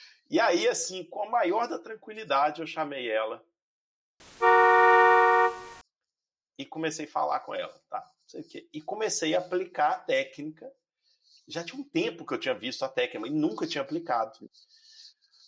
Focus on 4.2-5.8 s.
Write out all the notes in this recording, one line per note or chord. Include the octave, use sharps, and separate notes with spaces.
F#4 A#4 D6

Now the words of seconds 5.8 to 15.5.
e comecei a falar com ela, tá? Sei o quê. E comecei a aplicar a técnica já tinha um tempo que eu tinha visto a técnica e nunca tinha aplicado.